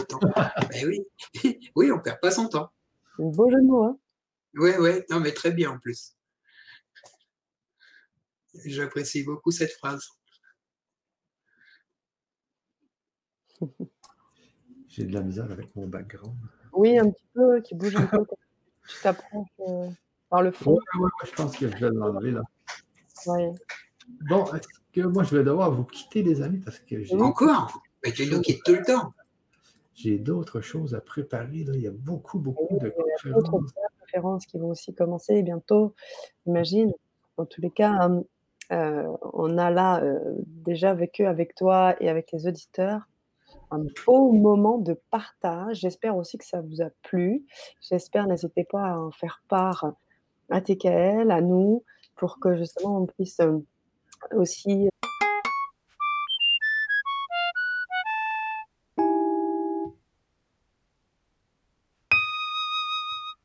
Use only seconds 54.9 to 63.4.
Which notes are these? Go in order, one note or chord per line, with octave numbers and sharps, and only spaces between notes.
D6
G#4
C#6
D6
G7
F7
A6
G#6
C#6
F5
F#6
F#5
A5
D#4 E4 G4 G#5
D#6 D#7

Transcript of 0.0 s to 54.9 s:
temps. ben oui. oui, on ne perd pas son temps. un beau jeu de mots, hein. Oui, oui, non, mais très bien en plus. J'apprécie beaucoup cette phrase. J'ai de la misère avec mon background. Oui, un petit peu, qui bouge un peu. tu t'approches euh, par le fond. ouais, ouais, je pense que je vais l'enlever là. Ouais. Bon, est-ce que moi je vais devoir vous quitter, les amis, parce que j'ai Encore? Mais tu nous quittes tout le temps. j'ai d'autres choses à préparer. Là. Il y a beaucoup, beaucoup de Il y a d'autres conférences. conférences qui vont aussi commencer bientôt, j'imagine. En tous les cas, euh, on a là euh, déjà vécu avec toi et avec les auditeurs un beau moment de partage. J'espère aussi que ça vous a plu. J'espère, n'hésitez pas à en faire part à TKL, à nous, pour que justement on puisse euh, aussi